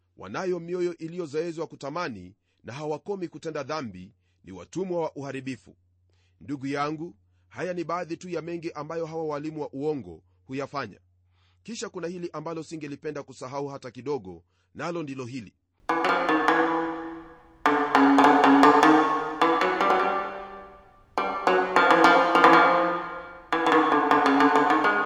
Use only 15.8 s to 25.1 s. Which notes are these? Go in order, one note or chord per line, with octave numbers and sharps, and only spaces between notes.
E3
F#3
F3
D#3
E3
D3
C#3
C#3
D3
C#3
D3
D#3
E3
F#3
G3
F#3
G3
G3
F#3
F3
E3
F3
F3
E3
F3
E3
E3
D#3
D3
D3
C#3
D3
D3
D#3
G#3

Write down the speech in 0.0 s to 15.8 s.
wanayo mioyo iliyozoezwa kutamani na hawakomi kutenda dhambi ni watumwa wa uharibifu. Ndugu yangu haya ni baadhi tu ya mengi ambayo hawa walimu wa uongo huyafanya kisha kuna hili ambalo singelipenda kusahau hata kidogo nalo ndilo hili.